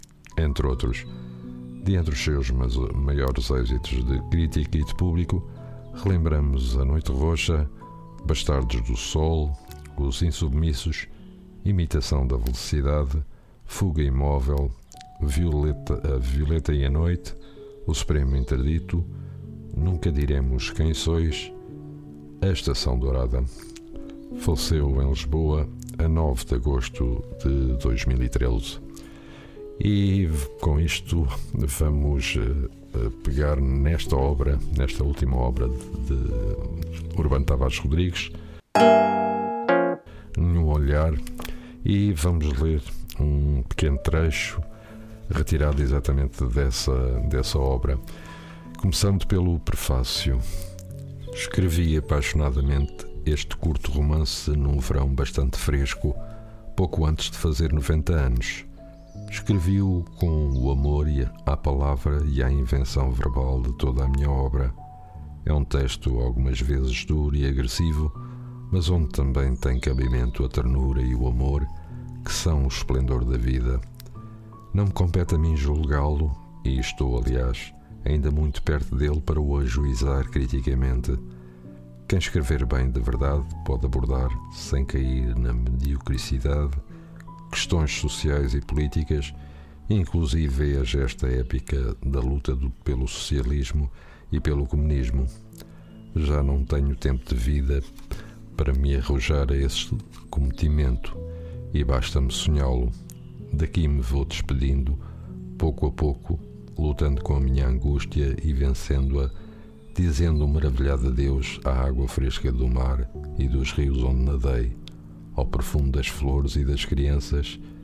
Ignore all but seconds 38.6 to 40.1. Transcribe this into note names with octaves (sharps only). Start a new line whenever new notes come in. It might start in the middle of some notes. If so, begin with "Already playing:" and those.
G2 A#3 E5 G#5
F3 C#4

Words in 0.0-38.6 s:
entre outros. De entre os seus maiores êxitos de crítica e de público, relembramos A Noite Roxa, Bastardos do Sol, Os Insubmissos, Imitação da Velocidade, Fuga Imóvel, Violeta, a Violeta e a Noite, O Supremo Interdito, Nunca Diremos Quem Sois, A Estação Dourada. Faleceu em Lisboa a 9 de agosto de 2013. E com isto vamos eh, pegar nesta obra, nesta última obra de Urbano Tavares Rodrigues,